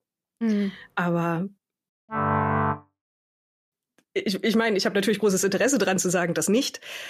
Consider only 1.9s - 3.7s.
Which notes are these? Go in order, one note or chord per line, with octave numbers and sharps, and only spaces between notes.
G2 D3 A3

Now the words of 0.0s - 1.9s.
Mhm. Aber